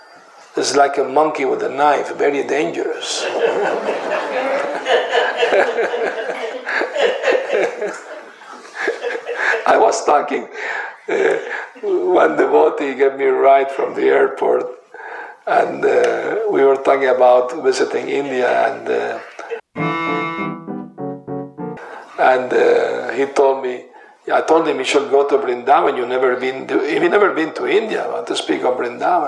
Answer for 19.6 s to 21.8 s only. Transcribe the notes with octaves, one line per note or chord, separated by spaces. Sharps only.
D3 E3 F3 A3 D4 F4
D3 F3 A3 D4 F4
D#3 G3 B3
D#3 G3 B3
C#3 F#3 A3 C#4 F#4
C#3 F#3 A3 C#4 F#4
D3 F3 A#3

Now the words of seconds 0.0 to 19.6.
It's like a monkey with a knife, very dangerous. I was talking, uh, one devotee gave me a ride from the airport, and uh, we were talking about visiting India, and uh,